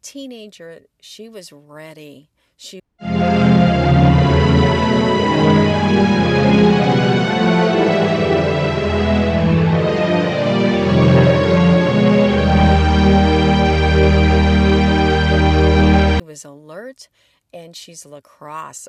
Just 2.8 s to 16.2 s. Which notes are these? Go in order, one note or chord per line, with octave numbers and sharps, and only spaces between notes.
F2 C3 F3 G#3 F5
D#2 C#3 F3
E2 C#3 F#3 A3 B5
B2 F#3 A3 B5
F#2 D#3 G#3
A#2 G3 G#5
F2 C#3 F3 G#3
B2 G3 F#5
A2 F3 A3
G#2 E3 G3 E5
F2 D3 G3 E5
E2 B2 G#3
G2 E3 A3
G2 D3 F3 D#5
A#2 G3 D5
F2 C3 D#3 G3 C#5
F2 D3 F3
B2 G#3 C#5
D#2 D#3 G3 G5